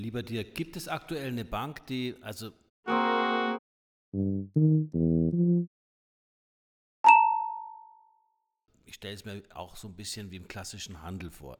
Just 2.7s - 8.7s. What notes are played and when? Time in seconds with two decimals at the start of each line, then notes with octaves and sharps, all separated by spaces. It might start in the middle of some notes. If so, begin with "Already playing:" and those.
2.88 A#3 C4 F#4 G#4 A#4
4.14 G2
4.56 D#3
4.94 E2
5.33 F3
7.04 A5 A#5 E7